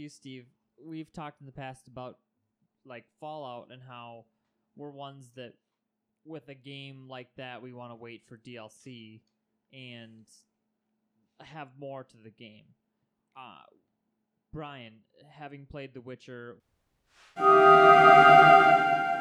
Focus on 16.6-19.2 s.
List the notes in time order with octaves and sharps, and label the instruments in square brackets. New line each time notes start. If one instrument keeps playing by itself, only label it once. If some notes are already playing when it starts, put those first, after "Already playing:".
[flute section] G4 E5 D#6 [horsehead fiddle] F5 G5